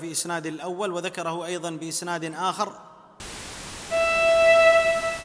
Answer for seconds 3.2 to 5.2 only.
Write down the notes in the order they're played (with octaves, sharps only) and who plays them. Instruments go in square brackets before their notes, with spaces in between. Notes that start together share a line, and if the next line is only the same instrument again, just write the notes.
[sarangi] E5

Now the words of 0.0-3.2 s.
في إسناد الأول وذكره أيضا بإسناد آخر